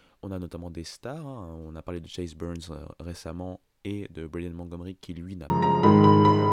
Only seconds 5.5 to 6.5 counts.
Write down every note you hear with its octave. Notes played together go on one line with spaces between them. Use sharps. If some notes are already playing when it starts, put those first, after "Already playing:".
Already playing: F#2 C#3 F3 G#3 A#5
A#5
G#2 D#3 G#3 B5
B5
B5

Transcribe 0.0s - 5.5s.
On a notamment des stars. Hein. On a parlé de Chase Burns euh, récemment et de Braden Montgomery qui lui n'a